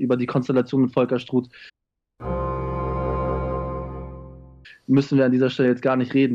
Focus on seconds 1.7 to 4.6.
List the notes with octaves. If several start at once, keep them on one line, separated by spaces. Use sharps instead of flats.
C2 F3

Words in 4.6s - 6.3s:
müssen wir an dieser Stelle jetzt gar nicht reden.